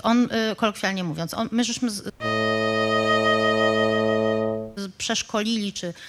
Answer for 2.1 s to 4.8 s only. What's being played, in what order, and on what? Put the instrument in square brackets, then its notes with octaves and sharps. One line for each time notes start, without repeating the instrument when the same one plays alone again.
[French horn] A2 [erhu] D#5